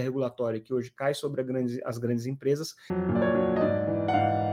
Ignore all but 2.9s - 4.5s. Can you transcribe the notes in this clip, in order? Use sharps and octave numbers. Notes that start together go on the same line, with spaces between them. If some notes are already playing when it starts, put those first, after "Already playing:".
Already playing: F2 F#3
A#2
D5
C#5
F#3
D#5
G#2 D5
E3
F#5
G#2 F5